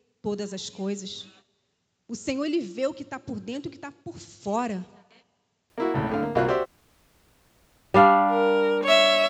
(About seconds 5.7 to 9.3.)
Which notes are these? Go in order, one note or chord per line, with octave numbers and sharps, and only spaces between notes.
A#3 E4 F#4
G#1 C#2 A2
A2 D3 F5
A#3
C2 A#3 F4 F#4 F#6
F#4 G4 C5 D5 E5
G3 D4 F5
A#4
C#5 E5